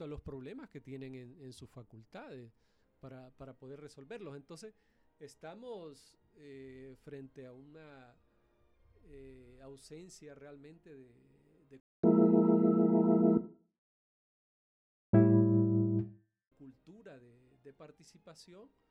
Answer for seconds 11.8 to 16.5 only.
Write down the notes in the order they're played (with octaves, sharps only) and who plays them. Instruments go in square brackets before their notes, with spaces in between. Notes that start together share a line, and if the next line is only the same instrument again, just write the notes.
[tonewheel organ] F3 G#3 A#3 E4
[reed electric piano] A2 G3 E4